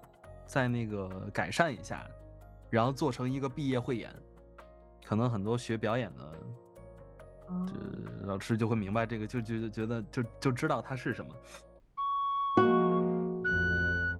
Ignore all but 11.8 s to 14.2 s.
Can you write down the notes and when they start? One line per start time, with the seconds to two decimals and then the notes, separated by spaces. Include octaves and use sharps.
11.98 C#6
12.57 F3 G#3 A#3 F#4
13.45 A1 F2 F#6